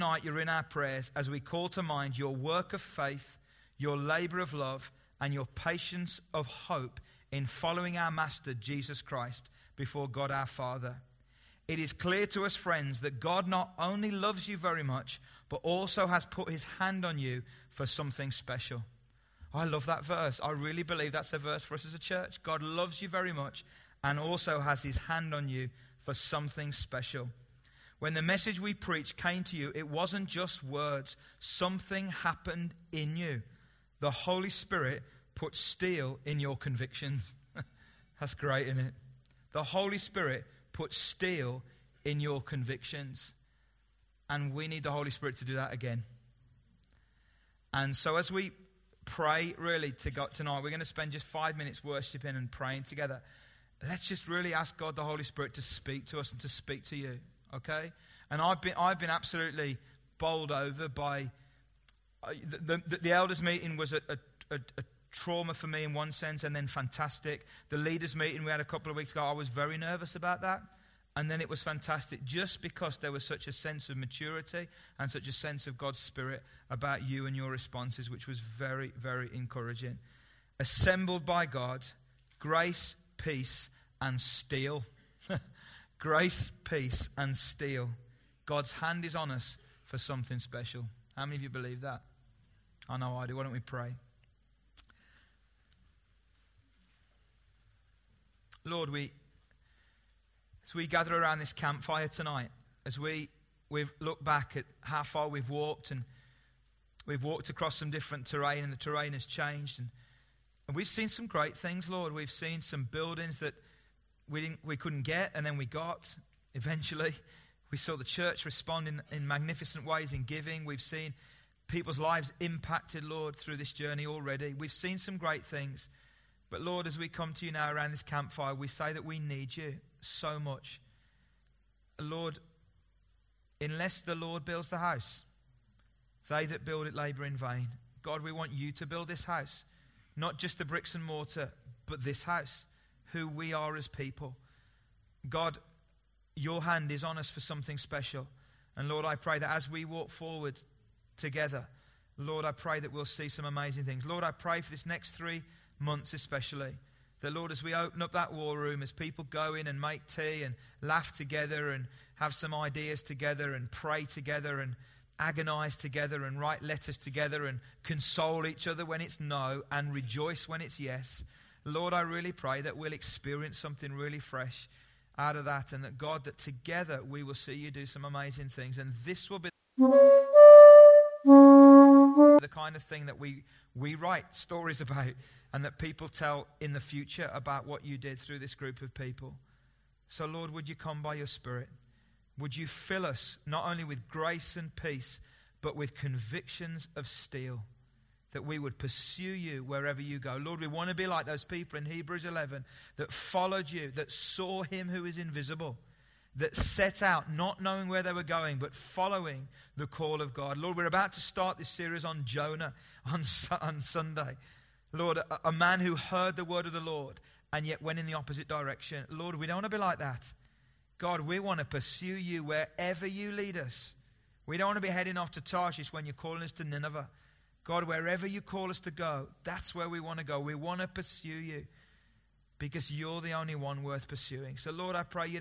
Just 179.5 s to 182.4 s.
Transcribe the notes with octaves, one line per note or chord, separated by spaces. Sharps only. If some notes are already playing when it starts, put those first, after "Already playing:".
C4
C#5
D5
C#4
D4